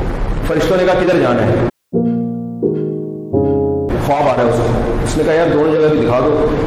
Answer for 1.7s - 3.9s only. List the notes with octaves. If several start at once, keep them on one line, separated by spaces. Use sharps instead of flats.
A#2 F3 A#3 F4 A#4
D#3 G#3 D#4 F#4 A#4
F2 C#3 G#3 D#4 G#4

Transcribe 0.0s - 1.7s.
فرشتوں نے کہا، کدھر جانا ہے؟